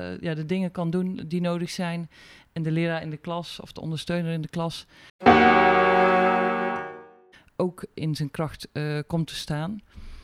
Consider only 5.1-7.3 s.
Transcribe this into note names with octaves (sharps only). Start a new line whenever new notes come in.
D#2 F#3 F#5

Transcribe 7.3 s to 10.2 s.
ook in zijn kracht komt te staan.